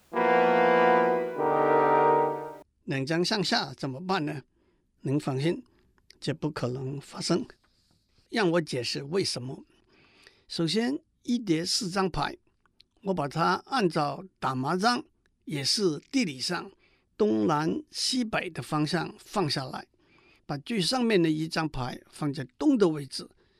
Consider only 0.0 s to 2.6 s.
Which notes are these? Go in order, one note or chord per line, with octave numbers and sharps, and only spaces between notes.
E3 F3 A#3 B3 F#4 B4
B2 D3 D#4 G4 A#4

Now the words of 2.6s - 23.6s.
两张上下，怎么办呢？您放心，这不可能发生。让我解释为什么。首先，一叠四张牌，我把它按照打麻将，也是地理上。东南西北的方向放下来，把最上面的一张牌放在东的位置，